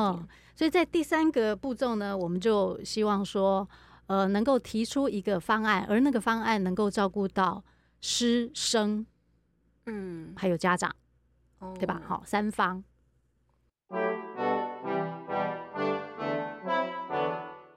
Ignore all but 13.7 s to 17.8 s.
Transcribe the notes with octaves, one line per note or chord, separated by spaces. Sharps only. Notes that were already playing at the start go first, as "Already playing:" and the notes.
F#3 A3 E4 G4
B2 G3 D4 F#4 A4
C3 E3 G3
E2 B2 G3
G2 D3 A3 D4
E2 D3 A3
F#3 C4 E4
E2 D3 F#3 B3 D4